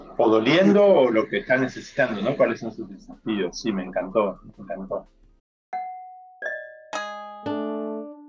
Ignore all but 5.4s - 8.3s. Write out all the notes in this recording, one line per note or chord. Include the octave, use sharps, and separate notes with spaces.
F#5
D5 D#5
G#3 G#4
A3 D4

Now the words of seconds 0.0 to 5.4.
o doliendo o lo que está necesitando, ¿no? ¿Cuáles son sus desafíos? Sí, me encantó, me encantó.